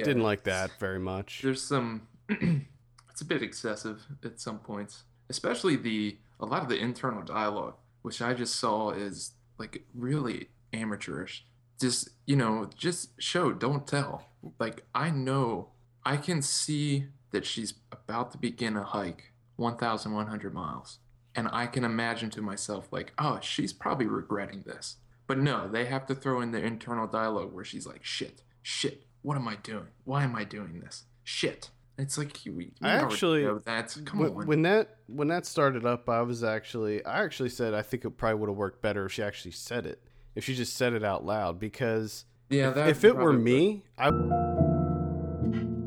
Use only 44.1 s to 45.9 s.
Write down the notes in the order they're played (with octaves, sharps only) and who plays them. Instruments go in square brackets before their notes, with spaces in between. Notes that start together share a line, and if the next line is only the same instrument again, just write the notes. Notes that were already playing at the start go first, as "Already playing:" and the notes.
Already playing: [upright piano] E2 D3 F3 A#3 E6
F5
E2 D3 F3 A#3 E5
A#2 F3 A3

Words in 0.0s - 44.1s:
didn't like that very much. There's some. it's a bit excessive at some points, especially the a lot of the internal dialogue, which I just saw is like really amateurish. Just you know, just show, don't tell. Like I know, I can see that she's about to begin a hike, 1,100 miles, and I can imagine to myself like, oh, she's probably regretting this. But no, they have to throw in the internal dialogue where she's like, shit, shit, what am I doing? Why am I doing this? Shit. It's like we, we I actually- know that. Come when, on. when that when that started up, I was actually I actually said I think it probably would have worked better if she actually said it. If she just said it out loud, because yeah, that if it were me, I